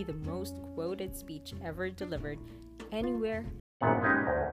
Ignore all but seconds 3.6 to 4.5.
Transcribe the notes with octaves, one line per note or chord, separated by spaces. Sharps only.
G#1 F#2 A#2 B3 F#5
G#3 C#4 D#4 G4 B4
D2